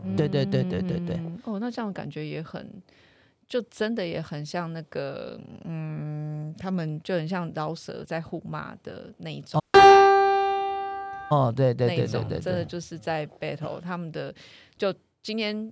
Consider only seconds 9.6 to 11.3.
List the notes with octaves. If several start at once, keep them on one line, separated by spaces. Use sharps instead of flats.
G4